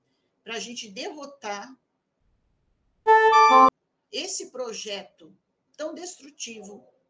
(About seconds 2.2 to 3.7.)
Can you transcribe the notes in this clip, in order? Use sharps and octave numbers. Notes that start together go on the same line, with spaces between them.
A4
D6
C4